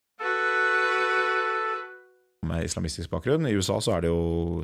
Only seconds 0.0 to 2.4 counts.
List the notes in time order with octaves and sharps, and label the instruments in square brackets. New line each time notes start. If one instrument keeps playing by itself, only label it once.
[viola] F#4 B4 [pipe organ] A4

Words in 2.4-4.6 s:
med islamistisk bakgrunn. I USA så er det jo